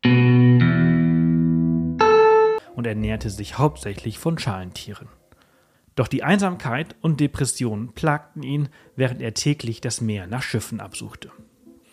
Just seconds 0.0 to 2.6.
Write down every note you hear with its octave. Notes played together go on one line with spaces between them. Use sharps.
B2
E2
A4